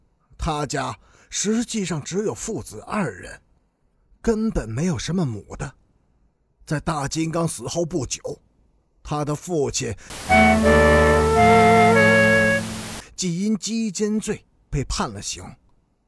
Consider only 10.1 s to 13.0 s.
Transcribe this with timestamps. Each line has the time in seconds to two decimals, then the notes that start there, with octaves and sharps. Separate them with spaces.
10.29 E2 A3 E5 F#5
10.63 D#2 A4 D5
11.36 A2 F3 F5
11.94 C#5